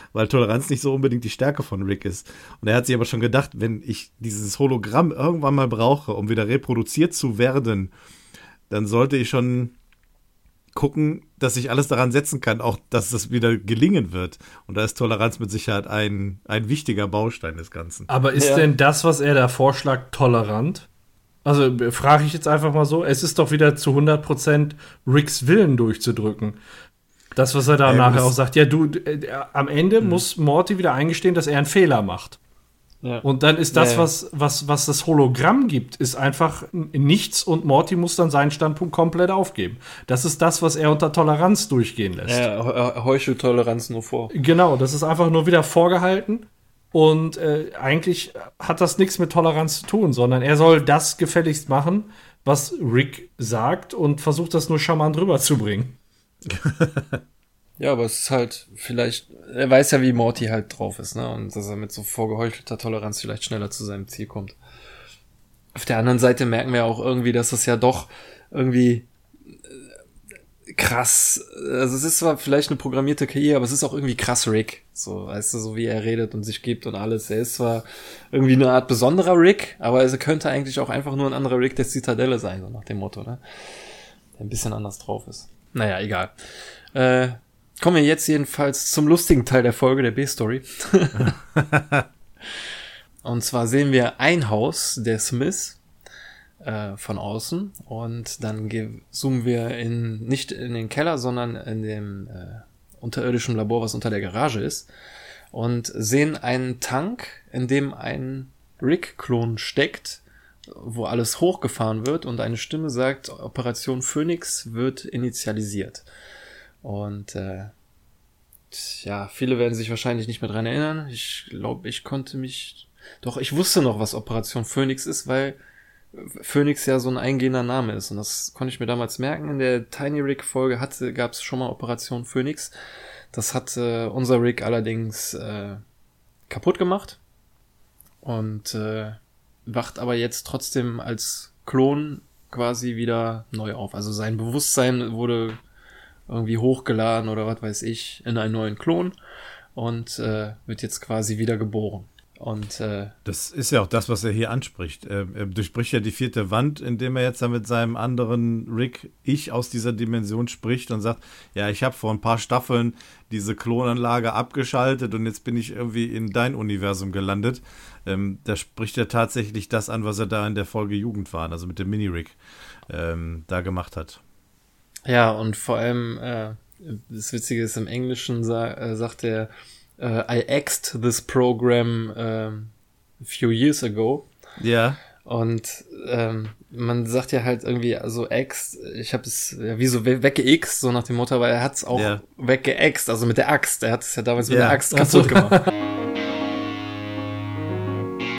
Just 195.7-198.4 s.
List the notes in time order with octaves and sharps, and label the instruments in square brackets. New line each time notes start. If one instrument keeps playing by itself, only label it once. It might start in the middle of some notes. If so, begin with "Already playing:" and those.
Already playing: [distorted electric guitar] G#2 [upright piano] D#4
[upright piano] C#4
A#3
C#4
[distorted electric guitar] G#2 [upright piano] D#4
[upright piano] C#4
C#4
C#4
C#4
D#3
F#3
C#4
A#3
[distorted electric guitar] A#2 [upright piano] C#4